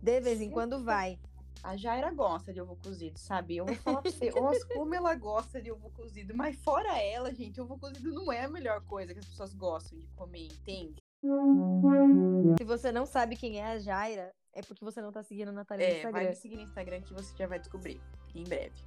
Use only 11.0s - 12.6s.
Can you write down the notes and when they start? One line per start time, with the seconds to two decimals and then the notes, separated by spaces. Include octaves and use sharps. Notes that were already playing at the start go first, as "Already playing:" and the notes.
11.23 C#4
11.52 F#3
11.83 C#4
12.12 F#3
12.42 E3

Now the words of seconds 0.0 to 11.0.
De vez em quando vai. A Jaira gosta de ovo cozido, sabe? Eu vou falar pra você, nossa, como ela gosta de ovo cozido. Mas fora ela, gente, ovo cozido não é a melhor coisa que as pessoas gostam de comer, entende?